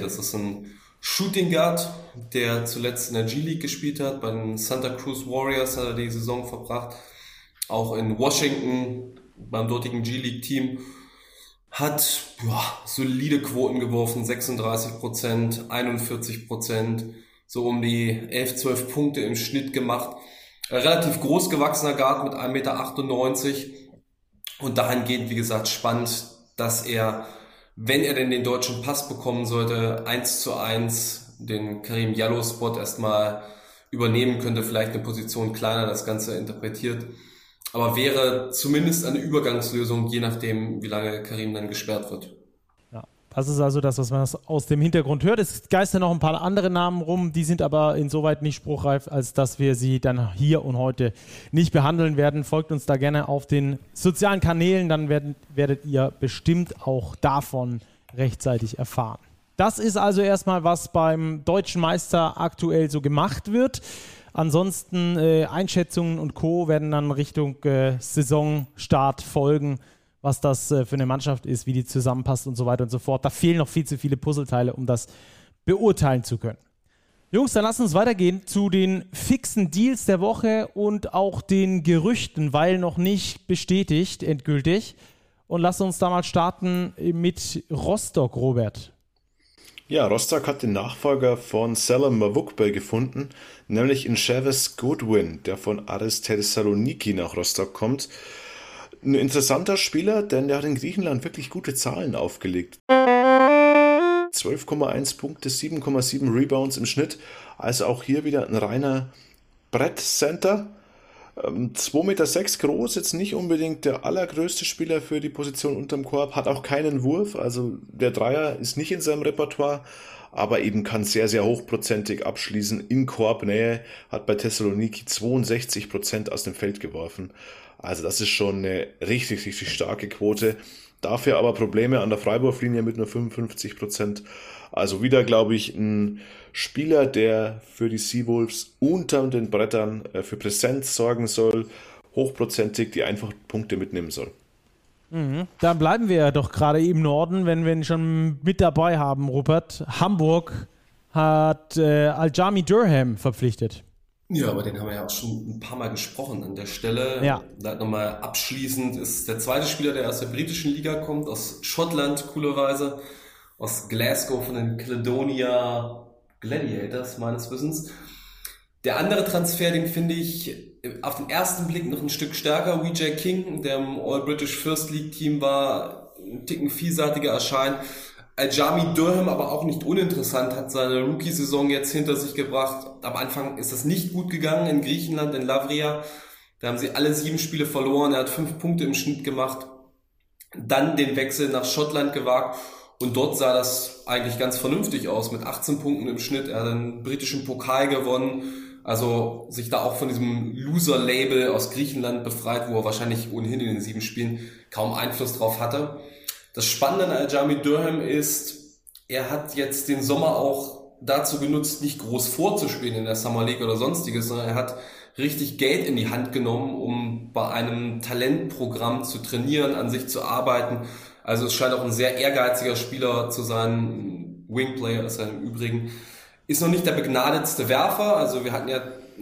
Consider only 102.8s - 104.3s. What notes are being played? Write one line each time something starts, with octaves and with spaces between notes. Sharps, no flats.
C4
B3
C4
C4
D4
D4
F4